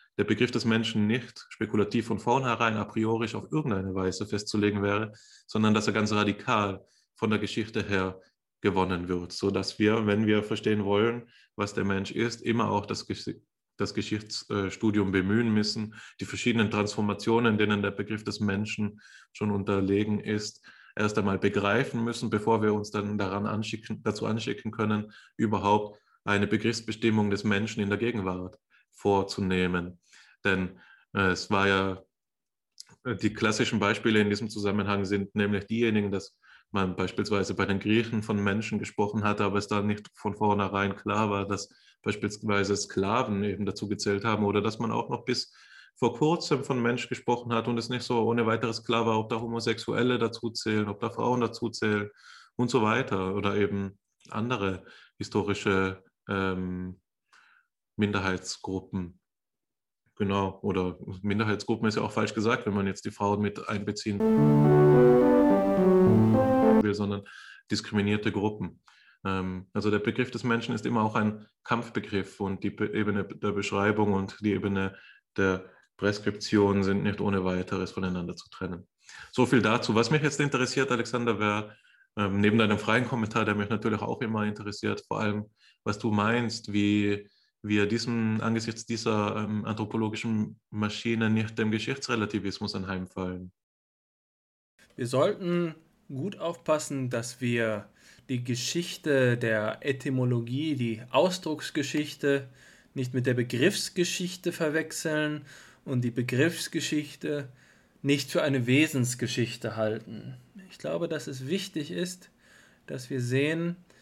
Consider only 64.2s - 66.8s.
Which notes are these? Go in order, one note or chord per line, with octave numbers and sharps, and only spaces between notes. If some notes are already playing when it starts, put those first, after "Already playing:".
Already playing: A3
D3
F#4
B3
D4
G3
F#3
A2
C4
A3